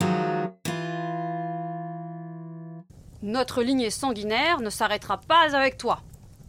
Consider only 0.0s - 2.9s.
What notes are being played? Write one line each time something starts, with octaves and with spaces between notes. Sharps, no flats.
D#3 F3 F#3 G#3 F4 F#4
E3 F4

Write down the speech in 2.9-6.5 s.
Notre lignée sanguinaire ne s'arrêtera pas avec toi.